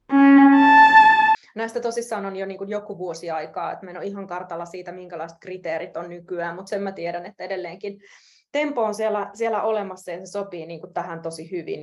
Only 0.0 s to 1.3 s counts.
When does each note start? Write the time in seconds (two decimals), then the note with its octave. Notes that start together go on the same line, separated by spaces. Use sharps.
0.11 C#4
0.56 A5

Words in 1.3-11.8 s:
Näistä tosissaan on jo niin kuin joku vuosi aikaa, että me en ole ihan kartalla siitä, minkälaiset kriteerit on nykyään, mutta sen mä tiedän, että edelleenkin Tempo on siellä, siellä olemassa ja se sopii niin kuin tähän tosi hyvin.